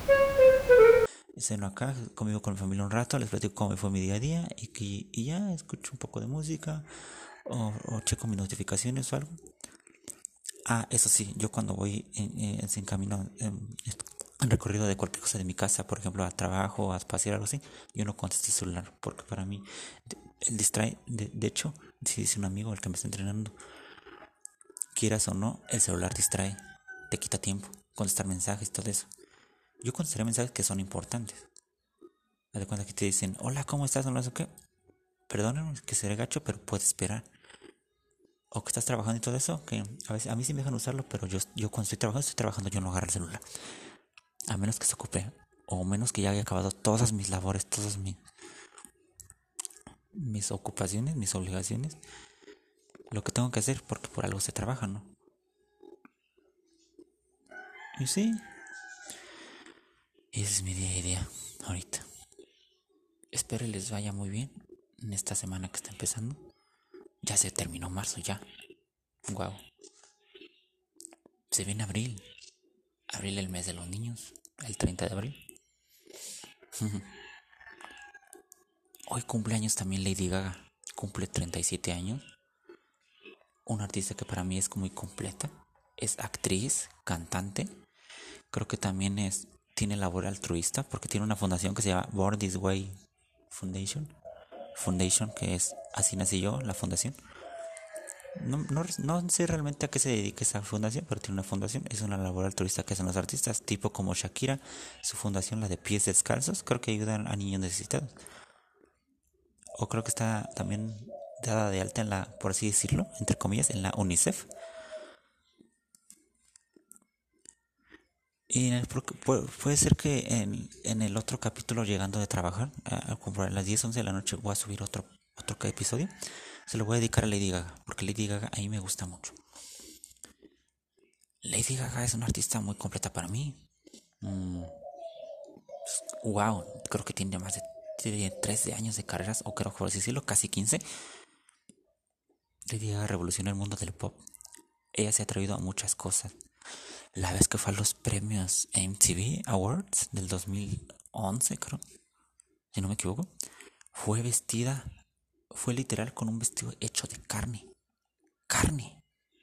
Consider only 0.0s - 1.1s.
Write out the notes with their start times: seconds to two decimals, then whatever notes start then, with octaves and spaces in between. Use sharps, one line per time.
0.08 C#5
0.38 C5
0.69 B4
0.78 A4
0.84 A#4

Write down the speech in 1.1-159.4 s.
ceno acá, conmigo con mi familia un rato, les platico cómo fue mi día a día, y, y ya escucho un poco de música, o, o checo mis notificaciones o algo. Ah, eso sí, yo cuando voy en, en, camino, en, en, recorrido de cualquier cosa de mi casa, por ejemplo, a trabajo, a pasear, algo así, yo no contesto el celular, porque para mí el distrae, de, hecho, si dice un amigo el que me está entrenando, quieras o no, el celular distrae, te quita tiempo, contestar mensajes, todo eso. Yo contestaré mensajes que son importantes. Haz de cuenta que te dicen, hola, ¿cómo estás? No sé qué. Perdónenme que seré gacho, pero puedes esperar. O que estás trabajando y todo eso, que a veces a mí sí me dejan usarlo, pero yo, yo cuando estoy trabajando, estoy trabajando, yo no agarro el celular. A menos que se ocupe, o menos que ya haya acabado todas mis labores, todos mis, mis ocupaciones, mis obligaciones, lo que tengo que hacer porque por algo se trabaja, ¿no? Y sí. Ese es mi día a día ahorita. Espero les vaya muy bien en esta semana que está empezando. Ya se terminó marzo ya. Wow. Se viene abril. Abril el mes de los niños. El 30 de abril. Hoy cumpleaños también Lady Gaga. Cumple 37 años. Una artista que para mí es muy completa. Es actriz, cantante. Creo que también es tiene labor altruista porque tiene una fundación que se llama Born This Way Foundation. Foundation, que es así nací yo, la fundación. No, no, sé realmente a qué se dedica esa fundación, pero tiene una fundación. Es una labor altruista que hacen los artistas, tipo como Shakira, su fundación, la de pies descalzos, creo que ayudan a niños necesitados. O creo que está también dada de alta en la, por así decirlo, entre comillas, en la UNICEF. Y puede ser que en, en, el otro capítulo, llegando de trabajar, a, a las 10, 11 de la noche, voy a subir otro, otro episodio. Se lo voy a dedicar a Lady Gaga, porque Lady Gaga a mí me gusta mucho. Lady Gaga es una artista muy completa para mí. wow, mm, creo que tiene más de 13 años de carreras, o creo que por decirlo, casi 15. Lady Gaga revolucionó el mundo del pop. Ella se ha atrevido a muchas cosas la vez que fue a los premios MTV Awards del 2011, creo, si no me equivoco, fue vestida, fue literal con un vestido hecho de carne. Carne.